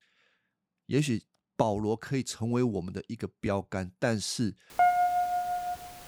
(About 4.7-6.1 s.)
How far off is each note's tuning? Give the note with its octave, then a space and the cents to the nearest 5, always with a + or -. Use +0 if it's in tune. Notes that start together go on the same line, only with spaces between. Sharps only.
F5 +40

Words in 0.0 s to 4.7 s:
也许保罗可以成为我们的一个标杆，但是